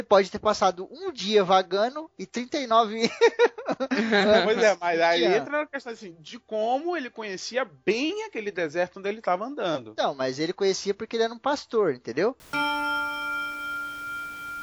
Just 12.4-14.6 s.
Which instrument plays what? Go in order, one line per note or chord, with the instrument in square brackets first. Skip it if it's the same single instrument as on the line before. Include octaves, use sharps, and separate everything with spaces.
[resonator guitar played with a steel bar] D4 [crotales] F6 D7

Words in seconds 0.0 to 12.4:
pode ter passado um dia vagando e 39 Pois é, mas aí Tinha. entra na questão assim, de como ele conhecia bem aquele deserto onde ele estava andando. Não, mas ele conhecia porque ele era um pastor, entendeu?